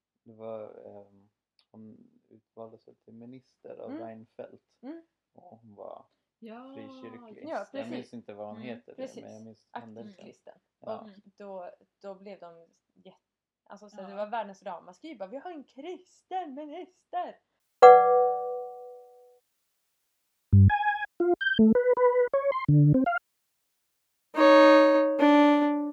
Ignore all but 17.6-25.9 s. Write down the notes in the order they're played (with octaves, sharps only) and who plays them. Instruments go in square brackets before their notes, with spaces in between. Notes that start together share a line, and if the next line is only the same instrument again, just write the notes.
[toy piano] B4 D5 F#5 D6
[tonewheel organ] G2
G#5
F4
G6
A3
B4
B4
C#5
C6
D3
C4
F5
[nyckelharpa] D#4 C#5
D4